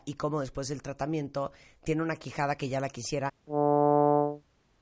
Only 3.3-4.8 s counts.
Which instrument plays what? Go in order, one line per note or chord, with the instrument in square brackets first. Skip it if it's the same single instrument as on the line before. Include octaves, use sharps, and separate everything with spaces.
[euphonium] D3